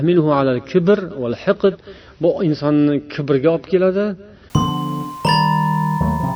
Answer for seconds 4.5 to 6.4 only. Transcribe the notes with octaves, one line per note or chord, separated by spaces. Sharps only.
D3 F3 B3 C6
D#3 G3 A#5 B5 A6
D#2 F#3 A3
C3 F3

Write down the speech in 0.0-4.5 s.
Kibr bu insonni kibrga olib keladi